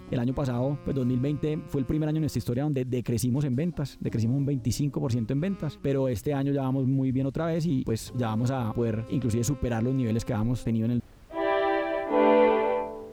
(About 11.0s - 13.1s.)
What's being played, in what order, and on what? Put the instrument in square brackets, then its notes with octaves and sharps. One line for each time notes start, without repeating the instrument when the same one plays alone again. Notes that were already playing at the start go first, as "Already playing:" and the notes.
[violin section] E4 G4 D5
A3 D4 G4 B4